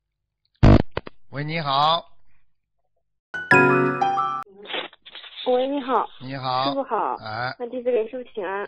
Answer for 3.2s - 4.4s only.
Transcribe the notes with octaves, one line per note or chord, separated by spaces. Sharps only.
F#6
C#3 F#3 B3 F#5 B5 F6 G#6 D#7
D6 E6 F#6
G5
D6 E6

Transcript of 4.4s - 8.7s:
喂，你好，你好，师傅好，哎，那弟子给师傅请安。